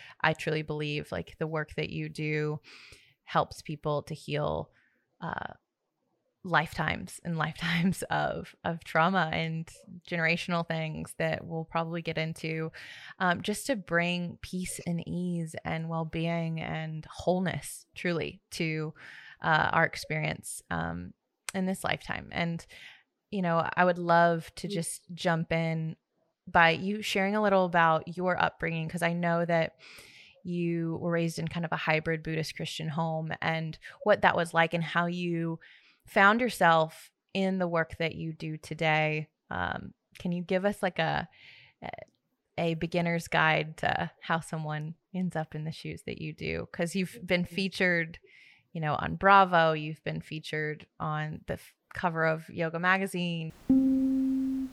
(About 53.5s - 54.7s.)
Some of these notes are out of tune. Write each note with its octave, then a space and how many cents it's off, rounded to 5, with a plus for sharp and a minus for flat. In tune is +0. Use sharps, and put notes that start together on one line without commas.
C4 +20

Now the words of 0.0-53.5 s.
I truly believe like the work that you do helps people to heal uh, lifetimes and lifetimes of of trauma and generational things that we'll probably get into um, just to bring peace and ease and well-being and wholeness truly to uh, our experience um, in this lifetime. And, you know, I would love to mm. just jump in by you sharing a little about your upbringing, because I know that you were raised in kind of a hybrid Buddhist Christian home and what that was like and how you found yourself in the work that you do today. Um, can you give us like a, a beginner's guide to how someone ends up in the shoes that you do? Because you've been featured you know, on Bravo. You've been featured on the f- cover of Yoga Magazine.